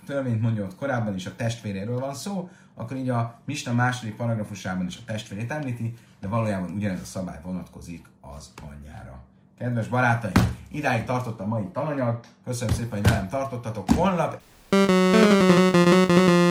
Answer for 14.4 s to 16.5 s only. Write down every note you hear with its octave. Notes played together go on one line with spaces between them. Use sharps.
G3
F#3
A3
G#3
G3
F#3
F3
F#3
F3
F3
F#3
F3
F#3
F3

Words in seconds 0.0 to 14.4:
törvényt mondja, ott korábban is a testvéréről van szó, akkor így a Misna második paragrafusában is a testvérét említi, de valójában ugyanez a szabály vonatkozik az anyjára. Kedves barátaim, idáig tartott a mai tananyag. Köszönöm szépen, hogy velem tartottatok. Holnap